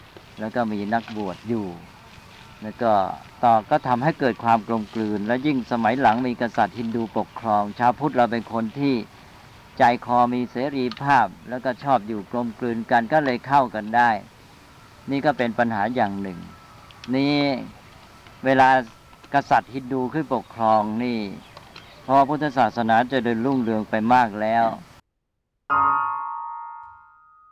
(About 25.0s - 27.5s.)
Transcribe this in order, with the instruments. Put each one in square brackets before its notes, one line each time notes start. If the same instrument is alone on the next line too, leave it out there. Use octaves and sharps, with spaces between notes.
[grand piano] A5 A#5 C6 C#6 D#6 F6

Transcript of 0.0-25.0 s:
แล้วก็มีนักบวชอยู่แล้วก็ต่อก็ทำให้เกิดความกลมกลืน และยิ่งสมัยหลังมีกษัตริย์ฮินดูปกครอง ชาวพุทธเราเป็นคนที่ใจคอมีเสรีภาพ แล้วก็ชอบอยู่กลมกลืนกันก็เลยเข้ากันได้นี่ก็เป็นปัญหาอย่างหนึ่งนี่เวลากษัตริย์ฮินดูขึ้นปกครองนี่เพราะพุทธศาสนาจะเดินรุ่งเรืองไปมากแล้ว